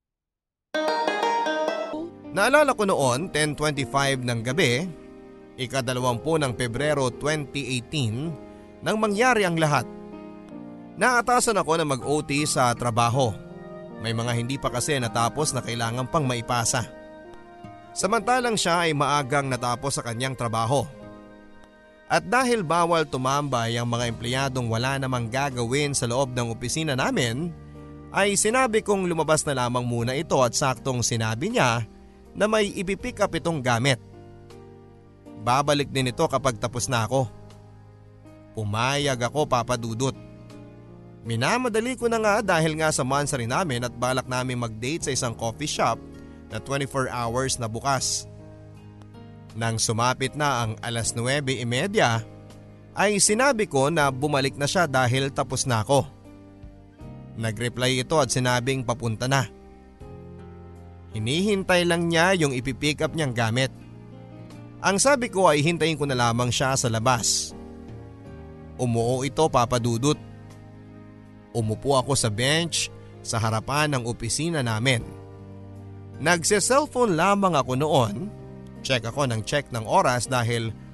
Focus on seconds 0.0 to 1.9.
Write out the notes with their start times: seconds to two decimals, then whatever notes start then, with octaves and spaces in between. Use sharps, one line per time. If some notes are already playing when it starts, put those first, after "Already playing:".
0.74 D#4
0.88 A#4
1.07 G#4
1.23 A#4
1.46 D#4
1.68 E5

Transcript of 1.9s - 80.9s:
Naalala ko noon, 10.25 ng gabi, ikadalawampu ng Pebrero 2018 nang mangyari ang lahat. Naatasan ako na mag-OT sa trabaho. May mga hindi pa kasi natapos na kailangan pang maipasa. Samantalang siya ay maagang natapos sa kanyang trabaho. At dahil bawal tumambay ang mga empleyadong wala namang gagawin sa loob ng opisina namin, ay sinabi kong lumabas na lamang muna ito at saktong sinabi niya na may ipipick up itong gamit. Babalik din ito kapag tapos na ako. Pumayag ako papadudot. Minamadali ko na nga dahil nga sa monthsary namin at balak namin mag-date sa isang coffee shop na 24 hours na bukas. Nang sumapit na ang alas 9.30 ay sinabi ko na bumalik na siya dahil tapos na ako. Nagreply ito at sinabing papunta na. Hinihintay lang niya yung ipipick up niyang gamit. Ang sabi ko ay hintayin ko na lamang siya sa labas. Umuo ito papadudot. Umupo ako sa bench sa harapan ng opisina namin. Nagse-cellphone lamang ako noon. Check ako ng check ng oras dahil